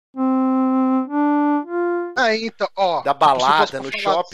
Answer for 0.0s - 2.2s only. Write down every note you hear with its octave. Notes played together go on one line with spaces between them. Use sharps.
C4
D4
F4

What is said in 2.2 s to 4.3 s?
Ah, então, ó. Da balada, no shopping.